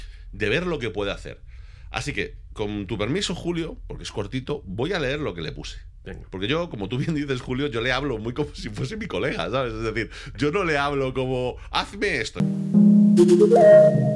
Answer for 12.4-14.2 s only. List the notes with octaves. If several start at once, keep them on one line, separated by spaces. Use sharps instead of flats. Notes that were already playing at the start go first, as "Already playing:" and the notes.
Already playing: D#3 G3
F3 G#3
F4
F4
G#4
A#4
F5
D#3 G3 D#5
D3 F3
D3 F3
C3 D#3